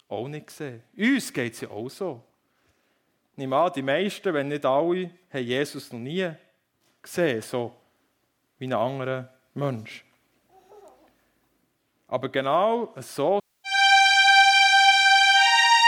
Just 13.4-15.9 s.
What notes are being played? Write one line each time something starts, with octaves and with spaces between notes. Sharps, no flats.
G5
A#5